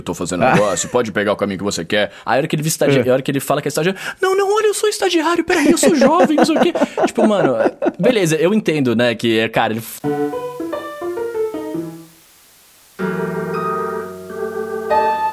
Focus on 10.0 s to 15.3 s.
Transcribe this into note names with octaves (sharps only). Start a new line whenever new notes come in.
D3
B4
E4
D5
F4
A#4
A4
D#4
E3
F#2 E3 A3 G4 A#4
D#6
A3 G4
D#5 A5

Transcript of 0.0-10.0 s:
tô fazendo Ah. um negócio, pode pegar o caminho que você quer. Aí a hora que ele vira estagiário, É. a hora que ele fala que é estagiário, não, não, olha, eu sou estagiário, peraí, eu sou jovem, não sei o quê. Tipo, mano, beleza, eu entendo, né, que, é, cara, ele